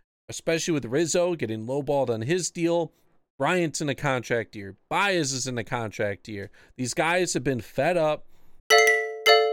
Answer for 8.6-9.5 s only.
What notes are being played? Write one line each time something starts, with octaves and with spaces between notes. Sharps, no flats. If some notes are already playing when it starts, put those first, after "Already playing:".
A4 D5 F5 B6
C7
B6
A4 D5 F5 C7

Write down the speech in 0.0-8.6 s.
especially with Rizzo getting lowballed on his deal, Bryant's in a contract year. Baez is in a contract year. These guys have been fed up